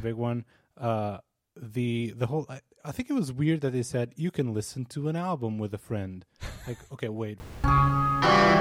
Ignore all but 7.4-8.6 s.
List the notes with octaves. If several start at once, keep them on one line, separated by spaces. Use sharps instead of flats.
C#3 C#4 G#4
E3 G3 F4 F#4